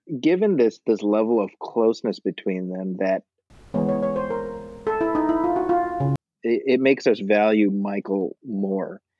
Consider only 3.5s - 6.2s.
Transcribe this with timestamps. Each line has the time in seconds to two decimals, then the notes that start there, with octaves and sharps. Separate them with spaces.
3.74 E3 G#3 B3 C#5
3.89 C#5
4.03 C#5
4.16 C5
4.30 A#4
4.87 A4
5.01 E4
5.15 D#4
5.29 E4
5.44 F4
5.56 F#4
5.69 F4
6.00 C#3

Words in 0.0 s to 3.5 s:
given this this level of closeness between them that